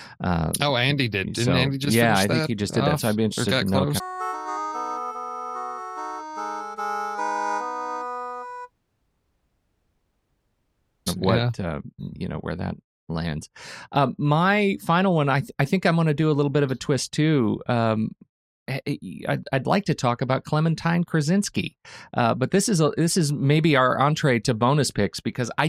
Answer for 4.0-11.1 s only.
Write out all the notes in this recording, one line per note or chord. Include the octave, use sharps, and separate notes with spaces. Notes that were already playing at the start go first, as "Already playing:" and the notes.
Already playing: F#4
A4
D#4
G#4
B3 A4
B3
F#4
D#4
G#3 A4
G#3 A4
D#4 B4
B3